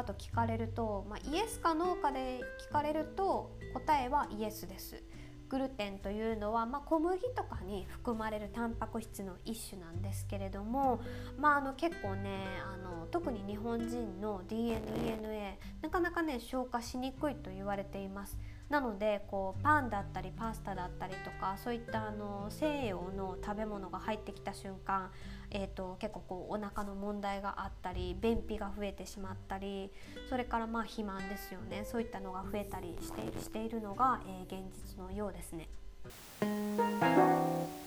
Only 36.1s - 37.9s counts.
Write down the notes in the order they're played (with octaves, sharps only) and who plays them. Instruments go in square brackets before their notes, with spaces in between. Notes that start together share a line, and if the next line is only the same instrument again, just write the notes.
[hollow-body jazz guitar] G#3
[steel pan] A#4
[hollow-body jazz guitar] E3 C4 [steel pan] F5 G#5 A#5
[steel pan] D4 F#4